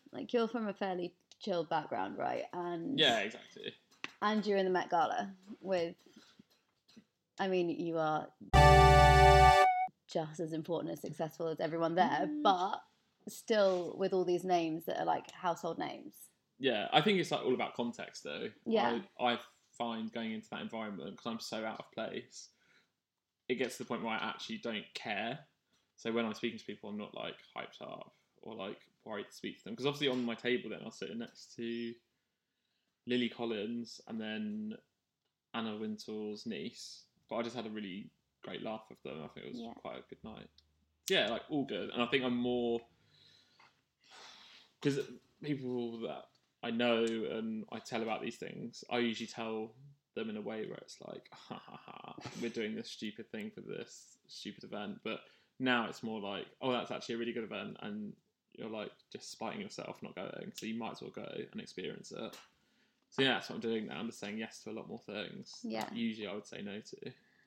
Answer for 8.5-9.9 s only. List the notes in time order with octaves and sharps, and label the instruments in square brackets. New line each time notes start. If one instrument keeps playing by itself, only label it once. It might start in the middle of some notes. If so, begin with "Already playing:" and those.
[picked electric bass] C2 D3 [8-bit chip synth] G4 D5 A5 [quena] F#5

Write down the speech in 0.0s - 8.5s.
Like, you're from a fairly chill background, right? And Yeah, exactly. and you're in the Met Gala with. I mean, you are